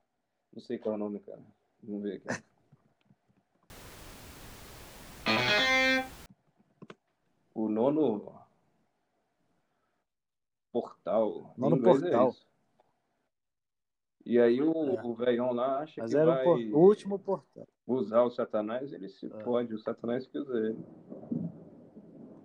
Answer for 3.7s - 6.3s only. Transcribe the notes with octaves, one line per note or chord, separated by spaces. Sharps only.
A2
B2
G#3
C4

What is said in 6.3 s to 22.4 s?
O nono portal. Nono é portal. isso. E aí o, É. o velhão lá acha Mas que era o, vai o último portal. usar o Satanás, ele se É. pode, o Satanás que usa ele.